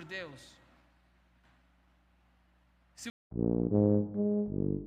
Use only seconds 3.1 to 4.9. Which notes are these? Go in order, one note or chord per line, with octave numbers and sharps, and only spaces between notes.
A#1
G#2
G#3
G1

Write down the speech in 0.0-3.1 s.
Deus? Se